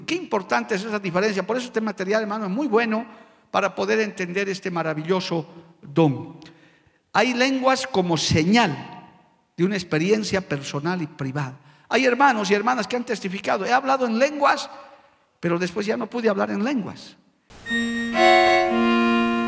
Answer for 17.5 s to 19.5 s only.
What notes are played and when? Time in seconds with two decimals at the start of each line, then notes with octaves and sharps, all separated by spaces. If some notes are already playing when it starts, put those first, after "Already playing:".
17.66 A#3 A#6
18.13 F4 C#5 E5 F#5
18.67 A#3 F4